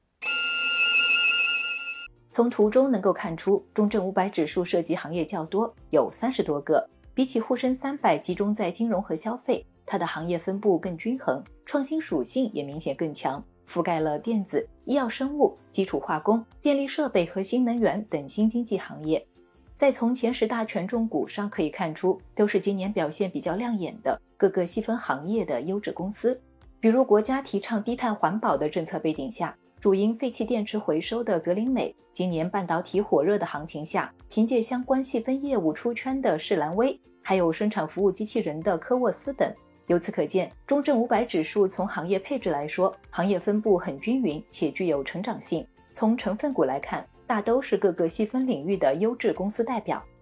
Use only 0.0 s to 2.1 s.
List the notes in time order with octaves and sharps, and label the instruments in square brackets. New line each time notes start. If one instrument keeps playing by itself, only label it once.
[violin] F6 E7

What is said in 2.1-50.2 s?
从图中能够看出，中证五百指数涉及行业较多，有三十多个。比起沪深三百集中在金融和消费，它的行业分布更均衡，创新属性也明显更强。覆盖了电子、医药生物、基础化工、电力设备和新能源等新经济行业。在从前十大权重股上可以看出，都是今年表现比较亮眼的各个细分行业的优质公司。比如国家提倡低碳环保的政策背景下，主营废弃电池回收的格林美；今年半导体火热的行情下，凭借相关细分业务出圈的士兰微，还有生产服务机器人的科沃斯等。由此可见，中证五百指数从行业配置来说，行业分布很均匀且具有成长性。从成分股来看，大都是各个细分领域的优质公司代表。